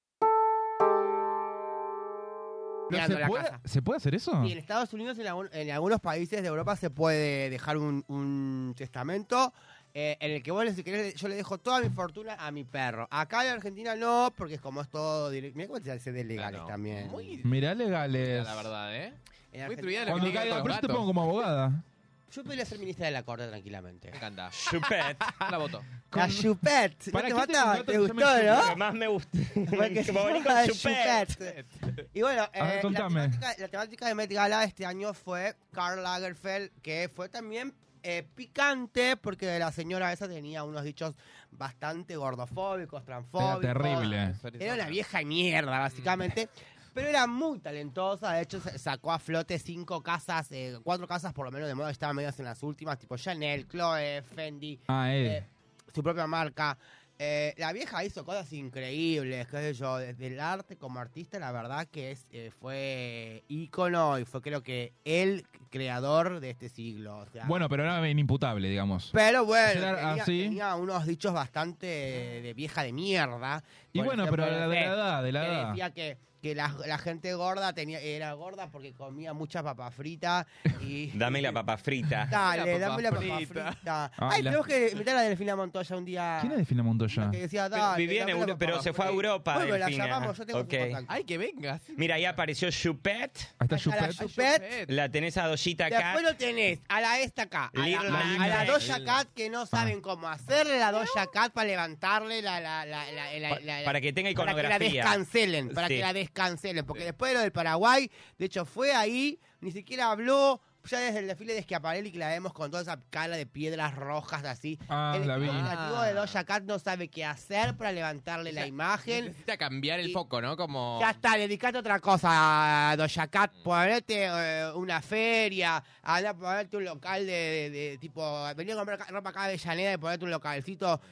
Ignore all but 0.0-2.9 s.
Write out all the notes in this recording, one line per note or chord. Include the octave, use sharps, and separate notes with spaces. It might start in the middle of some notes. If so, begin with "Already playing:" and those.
A4
G#3 G4 A4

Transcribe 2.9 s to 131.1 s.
¿se puede, casa. ¿Se puede hacer eso? Y en Estados Unidos, en, algún- en algunos países de Europa, se puede dejar un, un testamento eh, en el que vos, le- si querés, yo le dejo toda mi fortuna a mi perro. Acá en Argentina no, porque es como es todo directo. Mira cómo se hace de legales Claro. también. Muy Mirá legales. la verdad, ¿eh? En Muy Argentina- Cuando que caiga te pongo como abogada. Yo podría ser ministra de la corte tranquilamente. Me encanta. Chupet. La voto. La Chupette. ¿No ¿Para te, qué mata? gato ¿Te que se gustó, llame Lo que no? más me gusta. Porque se Como llama Chupet. Y bueno, A ver, eh, la, contame. temática, la temática de Met Gala este año fue Karl Lagerfeld, que fue también eh, picante porque la señora esa tenía unos dichos bastante gordofóbicos, Era transfóbicos. terrible. Era una vieja de mierda, básicamente. Pero era muy talentosa, de hecho sa- sacó a flote cinco casas, eh, cuatro casas por lo menos de moda que estaban medias en las últimas, tipo Chanel, Chloe, Fendi, Ah, eh, su propia marca. Eh, la vieja hizo cosas increíbles, qué sé yo, desde el arte como artista, la verdad que es eh, fue ícono y fue creo que el creador de este siglo. o sea. Bueno, pero era inimputable, digamos. pero bueno, tenía, unos dichos bastante de vieja de mierda. Y bueno, ejemplo, pero de la- de la edad, de la edad. Decía que, que la, la gente gorda tenía era gorda porque comía mucha papa frita y... Dame la papa frita. Dale, La dame la papa frita. frita. Ay, Ay, la- tenemos que invitar a Delfina Montoya un día. ¿Quién es Delfina Montoya? Que decía, Pero dale, vivía en pero se fue a. Europa, Bueno, la llamamos, yo tengo su Ok. contacto. Ay, que vengas. Mira, ahí apareció Chupet. Ahí está Chupet. Chupette. La tenés a Dollita Cat. Después lo tenés a la esta acá, a la, a- Nas a la X. Doja Cat que no saben cómo hacerle la Doja Cat para levantarle la, la, la, la- la- Pa- la- para que tenga Para que la iconografía. descancelen, para Sí. que la descancelen. Porque después de lo del Paraguay, de hecho fue ahí, ni siquiera habló, ya desde el desfile de Schiaparelli que la vemos con toda esa cara de piedras rojas así. Ah, el la vi. creativo de Doja Cat no sabe qué hacer para levantarle la imagen. Necesita cambiar el Y- foco, ¿no? Como... Ya está, dedicate a otra cosa, Doja Cat. Ponete eh, una feria, anda a ponerte un local de, de- de tipo. Venía a comprar ropa acá de Avellaneda y ponerte un localcito